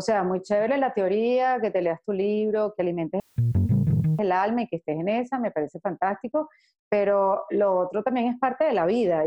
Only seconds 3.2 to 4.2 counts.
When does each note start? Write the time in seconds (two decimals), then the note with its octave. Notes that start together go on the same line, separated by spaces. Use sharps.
3.38 A#2
3.55 F#2 A#3
3.69 A2 C#3 G3
3.87 G2 A#2 D3 E3
4.04 D#3